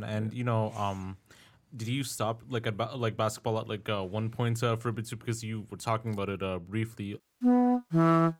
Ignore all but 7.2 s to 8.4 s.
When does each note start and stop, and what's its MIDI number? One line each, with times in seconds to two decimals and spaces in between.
7.43 7.74 59
7.92 8.26 52